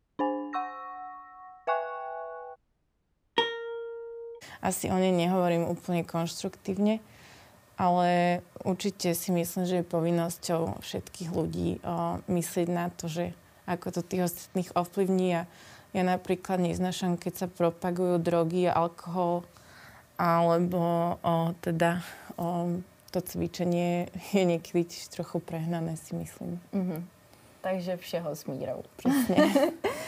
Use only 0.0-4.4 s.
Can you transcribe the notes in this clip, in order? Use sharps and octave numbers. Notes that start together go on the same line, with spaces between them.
D4 C5 G#5
F#5 C#6 E6 A#6
B4 E5 G5 G#5 C#6 F#6
A#4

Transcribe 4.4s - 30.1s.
asi o nej nehovorím úplne konštruktívne, ale určite si myslím, že je povinnosťou všetkých ľudí o, myslieť na to, že ako to tých ostatných ovplyvní a ja napríklad neznašam, keď sa propagujú drogy alkohol, alebo o, teda o, to cvičenie je niekedy trochu prehnané, si myslím. Mm-hmm takže všeho s mírou. Přesně.